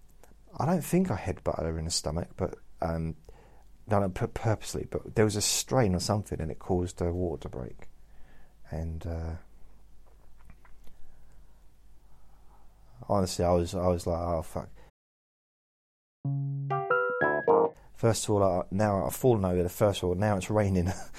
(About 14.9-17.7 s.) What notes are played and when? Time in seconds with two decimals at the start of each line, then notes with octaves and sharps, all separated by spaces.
16.25 C#3
16.70 G4 F5
16.90 B4 E6 F6
17.21 D2 E4 G#6
17.48 F2 G#2 A#4